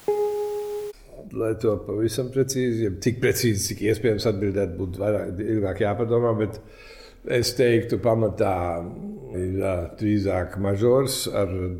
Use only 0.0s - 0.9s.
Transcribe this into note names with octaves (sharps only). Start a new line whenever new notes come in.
G#4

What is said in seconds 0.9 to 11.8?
Lai to pavisam precīzi, ja tik precīzi, cik iespējams atbildēt, būtu vairāk, ilgāk jāpadomā. Bet es teiktu, pamatā ir drīzāk mažors ar